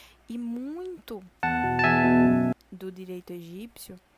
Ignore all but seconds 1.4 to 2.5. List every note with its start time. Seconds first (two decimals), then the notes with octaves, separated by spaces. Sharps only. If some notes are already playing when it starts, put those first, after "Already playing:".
1.43 E2 F#5 A5
1.63 B2
1.79 A5
1.84 E2 E5 G#5
2.04 B2
2.24 F#2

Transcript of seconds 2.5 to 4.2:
do direito egípcio